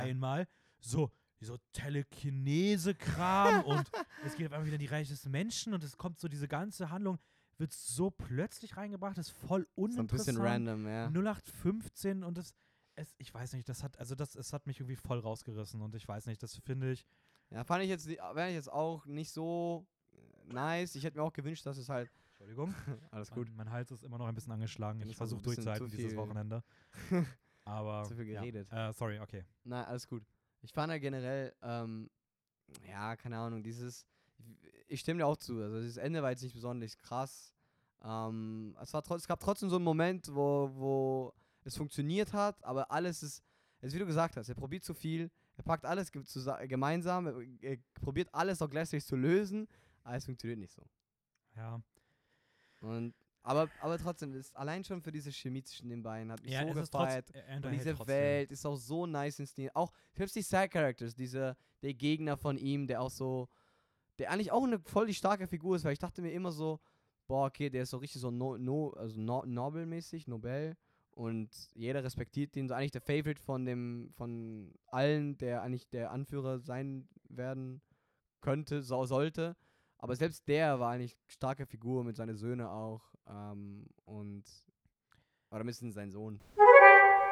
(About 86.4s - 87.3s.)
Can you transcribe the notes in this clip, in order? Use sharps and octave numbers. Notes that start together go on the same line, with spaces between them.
G#4
B4
C#5
G4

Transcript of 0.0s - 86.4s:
einmal so, so Telekinese-Kram und es geht auf einmal wieder in die Reich des Menschen und es kommt so diese ganze Handlung, wird so plötzlich reingebracht, ist voll so ein uninteressant. bisschen random, ja. 0815 und das, es, ich weiß nicht, das hat, also das, es hat mich irgendwie voll rausgerissen und ich weiß nicht, das finde ich, Ja, fand ich jetzt, wäre ich jetzt auch nicht so äh, nice. Ich hätte mir auch gewünscht, dass es halt. Entschuldigung, Alles Mein, mein Hals ist immer noch ein bisschen angeschlagen. Ich versuche durchzuhalten zu dieses Wochenende. Aber. Zu viel geredet. Ja. Äh, sorry, okay. Nein, alles gut. Ich fand ja generell, ähm, ja, keine Ahnung, dieses. Ich stimme dir auch zu. Also, dieses Ende war jetzt nicht besonders krass. Ähm, es, war es gab trotzdem so einen Moment, wo, wo es funktioniert hat, aber alles ist. Ist wie du gesagt hast, er probiert zu viel, er packt alles gemeinsam, er, er probiert alles auch gleichzeitig zu lösen, aber es funktioniert nicht so. Ja. Und, aber, aber trotzdem, ist allein schon für diese Chemie zwischen den beiden hat mich ja, so gefeiert. trotz, er Und diese trotzdem. Welt ist auch so nice inszeniert. Auch selbst die Side-Characters, dieser, der Gegner von ihm, der auch so, der eigentlich auch eine voll die starke Figur ist, weil ich dachte mir immer so, boah, okay, der ist so richtig so no, no, also no, Nobel-mäßig, Nobel. Und jeder respektiert den, so eigentlich der Favorite von dem, von allen, der eigentlich der Anführer sein werden könnte, so, sollte. Aber selbst der war eigentlich starke Figur mit seinen Söhnen auch. Ähm, und oder mindestens sein Sohn.